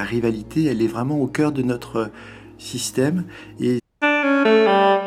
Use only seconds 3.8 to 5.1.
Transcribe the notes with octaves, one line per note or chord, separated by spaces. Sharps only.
D4
C#4
A3
G3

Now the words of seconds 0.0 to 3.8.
rivalité, elle est vraiment au cœur de notre système. Et